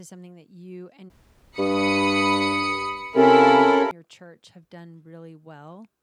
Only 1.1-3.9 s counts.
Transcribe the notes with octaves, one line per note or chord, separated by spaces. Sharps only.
G2 B5 D#6 C#7
C3 C#4 E4 F4 A4 A#4 B5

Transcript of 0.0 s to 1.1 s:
is something that you and